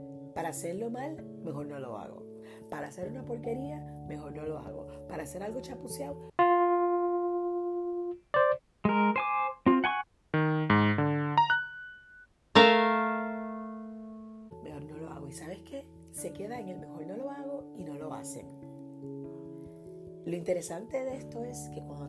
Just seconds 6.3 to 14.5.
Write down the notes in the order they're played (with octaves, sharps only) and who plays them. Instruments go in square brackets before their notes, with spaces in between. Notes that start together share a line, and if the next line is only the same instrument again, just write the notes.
[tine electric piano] F4
C5 D5
[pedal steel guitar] G#3 A#4
C5 G#5 D6
C4 F4
F#5 G#5 C6 C#6
[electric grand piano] D#3
G#2
D3
A#5
F#6
[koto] A3 A#4 E5 F5